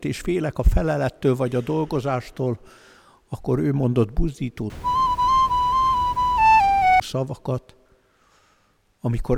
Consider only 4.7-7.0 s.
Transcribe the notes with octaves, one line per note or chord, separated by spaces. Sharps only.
B5
C6
B5
B5
C6
B5
C6
B5
B5
A5
G5
F#5